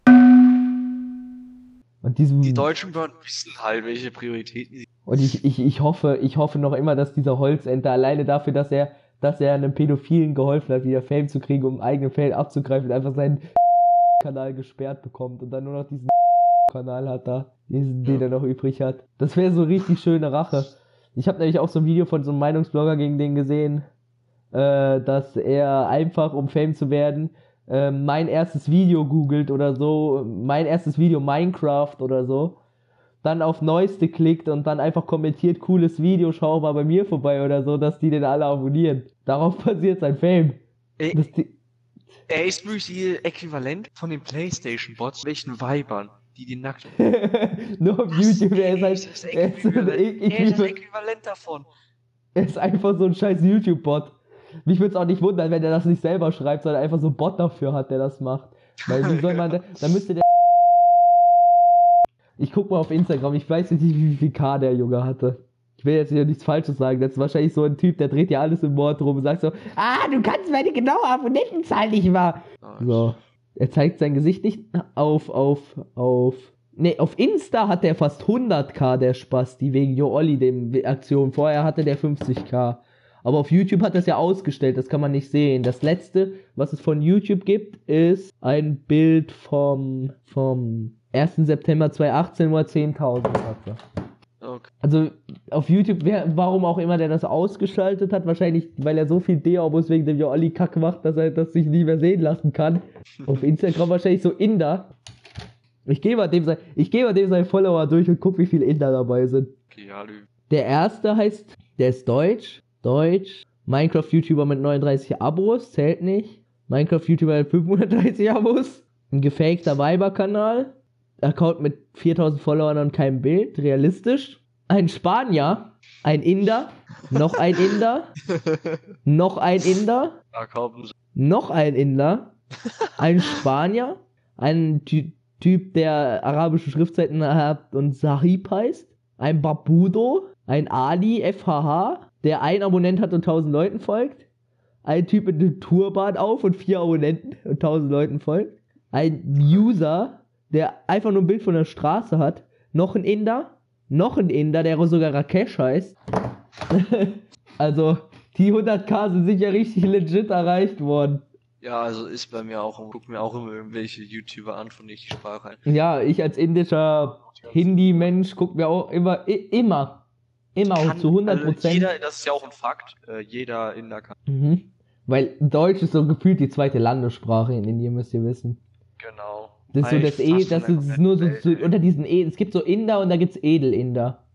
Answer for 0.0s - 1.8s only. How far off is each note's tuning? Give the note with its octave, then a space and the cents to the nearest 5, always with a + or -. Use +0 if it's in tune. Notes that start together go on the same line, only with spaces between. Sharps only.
B3 +25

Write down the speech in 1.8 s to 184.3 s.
Und diesem, die Deutschen Behörden wissen halt, welche Prioritäten sie. Und ich, ich, ich hoffe, ich hoffe noch immer, dass dieser Holzenter alleine dafür, dass er, dass er einem Pädophilen geholfen hat, wieder Fame zu kriegen, um eigene Fame abzugreifen, einfach seinen Kanal gesperrt bekommt und dann nur noch diesen Kanal hat da, diesen, den Ja. er noch übrig hat. Das wäre so richtig schöne Rache. Ich habe nämlich auch so ein Video von so einem Meinungsblogger gegen den gesehen, äh, dass er einfach, um Fame zu werden, äh, mein erstes Video googelt oder so, mein erstes Video Minecraft oder so, dann auf Neueste klickt und dann einfach kommentiert, cooles Video, schau mal bei mir vorbei oder so, dass die den alle abonnieren. Darauf basiert sein Fame. Ey, Das er ist wirklich Äquivalent von den Playstation-Bots, welchen Weibern, die die nackt. nur auf Was? YouTube, er ist halt, ist das er ist, Äquivalent, er ist das Äquivalent davon. er ist einfach so ein scheiß YouTube-Bot. Mich würde es auch nicht wundern, wenn er das nicht selber schreibt, sondern einfach so einen Bot dafür hat, der das macht. Weil wie soll man, da, da müsste der Ich guck mal auf Instagram, ich weiß nicht, wie viel K der Junge hatte. Ich will jetzt hier nichts Falsches sagen. Das ist wahrscheinlich so ein Typ, der dreht ja alles im Mord rum und sagt so, ah, du kannst meine genaue Abonnentenzahl nicht mal. So. Er zeigt sein Gesicht nicht auf, auf, auf. Nee, auf Insta hat er fast 100k, der Spasti, wegen Jo Olli, dem Aktion. Vorher hatte der 50k. Aber auf YouTube hat es ja ausgestellt, das kann man nicht sehen. Das letzte, was es von YouTube gibt, ist ein Bild vom, vom 1. September 2018, wo er 10.000 hatte. Okay. Also auf YouTube, wer, warum auch immer der das ausgeschaltet hat, wahrscheinlich, weil er so viel D-Abos wegen dem Joali Kack macht, dass er das sich nicht mehr sehen lassen kann. auf Instagram wahrscheinlich so Inder. Ich gehe mal dem sein, ich gehe mal dem seinen Follower durch und guck, wie viele Inder dabei sind. Okay, ja. Der erste heißt, der ist deutsch, deutsch, Minecraft-YouTuber mit 39 Abos, zählt nicht. Minecraft-YouTuber mit 530 Abos, ein gefakter Weiberkanal, Account mit 4000 Followern und keinem Bild, realistisch. Ein Spanier, ein Inder, noch ein Inder, noch ein Inder, noch ein Inder, ein Spanier, ein Ty Typ, der arabische Schriftzeiten hat und Sahib heißt, ein Babudo, ein Ali FHH, der ein Abonnent hat und 1000 Leuten folgt, ein Typ mit einem Turban auf und vier Abonnenten und 1000 Leuten folgt, ein User, der einfach nur ein Bild von der Straße hat, noch ein Inder, noch ein Inder, der sogar Rakesh heißt. also, die 100k sind sicher richtig legit erreicht worden. Ja, also ist bei mir auch, guck mir auch immer irgendwelche YouTuber an, von denen ich die Sprache ein. Ja, ich als indischer Hindi-Mensch guck mir auch immer, immer, immer auch Kann- zu 100 Also Prozent. jeder, das ist ja auch ein Fakt, äh, jeder Inder kann. mhm. Weil Deutsch ist so gefühlt die zweite Landessprache in Indien, müsst ihr wissen. Genau. Das ist so das E, das ist nur so, Welt, unter diesen E, es gibt so Inder und da gibt's Edelinder.